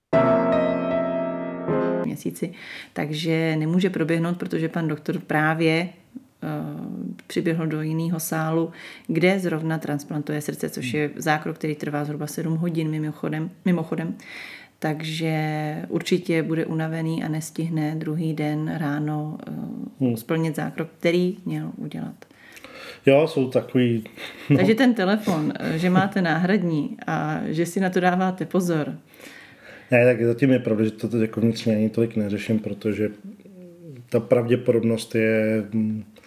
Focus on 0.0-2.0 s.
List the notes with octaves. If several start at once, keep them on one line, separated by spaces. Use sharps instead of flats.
C3 F3 A#3 C#4 E5
D#5
E5
F3 G#3 C4